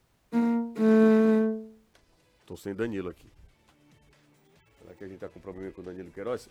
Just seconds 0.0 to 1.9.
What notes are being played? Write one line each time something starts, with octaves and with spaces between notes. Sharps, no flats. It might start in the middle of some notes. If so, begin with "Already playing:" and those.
A#3
A3